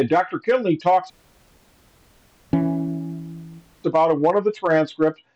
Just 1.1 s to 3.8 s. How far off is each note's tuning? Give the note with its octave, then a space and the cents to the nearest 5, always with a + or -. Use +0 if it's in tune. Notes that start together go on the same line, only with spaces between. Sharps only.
E3 +0 C#4 +0